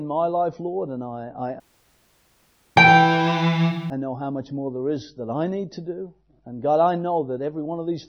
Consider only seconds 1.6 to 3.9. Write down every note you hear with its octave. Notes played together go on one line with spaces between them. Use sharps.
E3 G5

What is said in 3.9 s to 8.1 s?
I know how much more there is that I need to do. And God, I know that every one of these